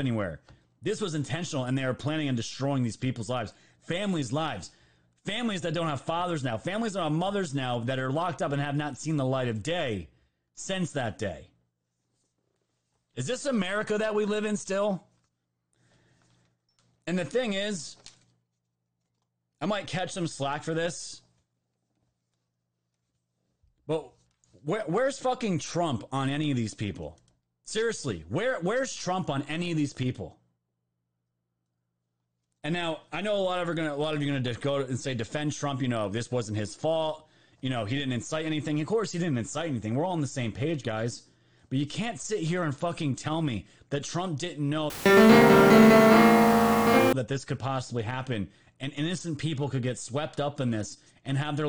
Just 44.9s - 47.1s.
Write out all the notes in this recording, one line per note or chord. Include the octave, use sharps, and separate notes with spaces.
G3
A3
D2 C3 D#3 A#3
G3
A3
A3
A1 A2 A#3
A#3
A#2 C4